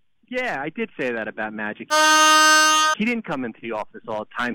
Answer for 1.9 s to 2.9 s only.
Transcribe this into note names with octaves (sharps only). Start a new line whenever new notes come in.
D#4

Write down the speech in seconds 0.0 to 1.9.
Yeah, I did say that about Magic.